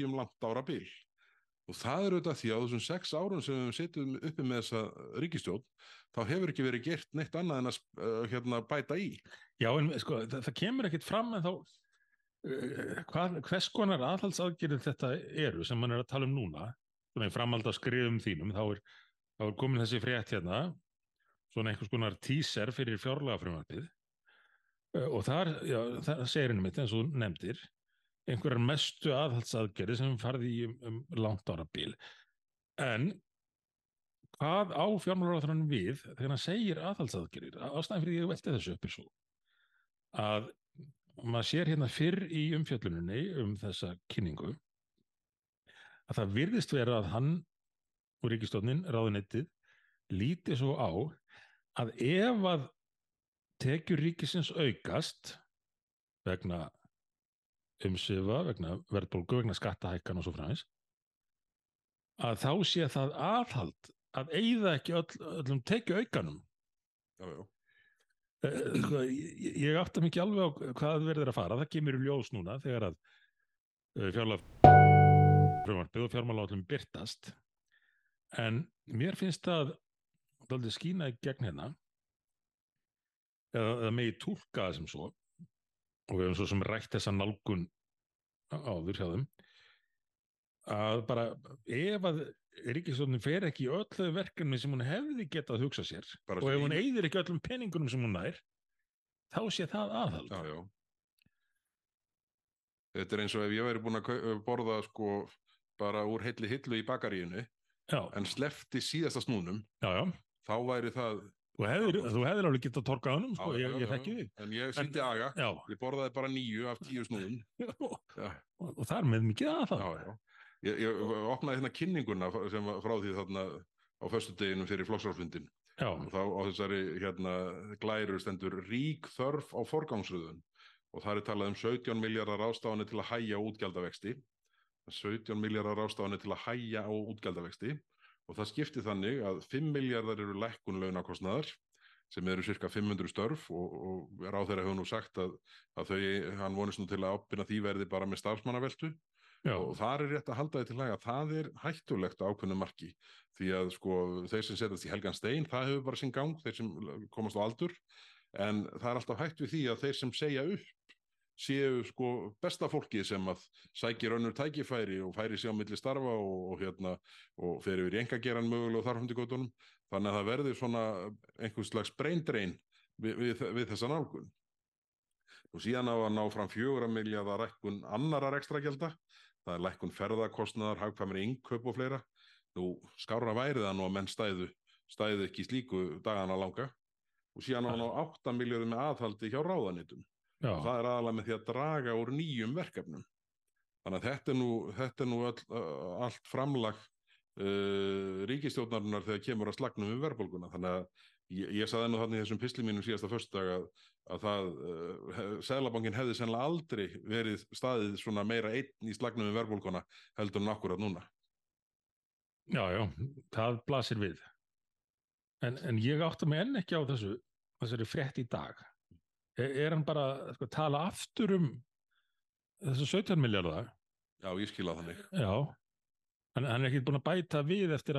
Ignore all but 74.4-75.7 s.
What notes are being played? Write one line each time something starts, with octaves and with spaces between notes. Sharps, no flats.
G2 D3 F#5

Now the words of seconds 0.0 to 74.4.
um langt ára bil. Og það er auðvitað því að þessum sex árum sem við setjum uppi með þessa ríkistjórn þá hefur ekki verið gert neitt annað en að uh, hérna, bæta í. Já, en sko, það, það kemur ekkit fram en þá uh, hvað, hvers konar aðhaldsaðgerðir þetta eru sem mann er að tala um núna? Framhald af skrifum þínum þá er, þá er komin þessi frétt hérna svona einhvers konar teaser fyrir fjárlega frumvarpið uh, og þar, já, það segir henni mitt eins og nefndir einhverjar mestu aðhaldsaðgerðir sem farði í um, um langt ára bíl en hvað á fjármálaráðurinn við þegar hann segir aðhaldsaðgerðir? Ástæðan fyrir því ég velti þessu upp er svo að maður sér hérna fyrr í umfjölluninni um þessa kynningu að það virðist vera að hann og ríkistofnin, ráðunettið líti svo á að ef að tekjur ríkisins aukast vegna umsvifa, vegna verðbólgu, vegna skattahækkan og svo fræmis að þá sé það aðhald að eigða ekki öll, öllum tekju aukanum já, já. Eh, sko, ég, ég átta mikið alveg á hvað verður að fara, það kemur í ljós núna þegar að fjárlega